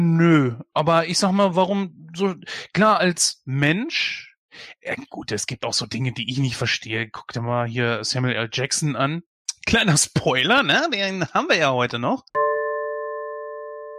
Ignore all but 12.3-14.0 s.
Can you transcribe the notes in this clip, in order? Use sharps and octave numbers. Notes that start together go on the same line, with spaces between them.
A4 D5 C6 A6